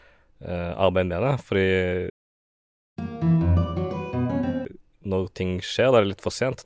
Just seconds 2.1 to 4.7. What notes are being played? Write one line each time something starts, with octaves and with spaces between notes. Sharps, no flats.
A#3
E3
F2
D5
F#3
B4
B2
C#4
C4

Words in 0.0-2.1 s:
uh, arbeid med det. Fordi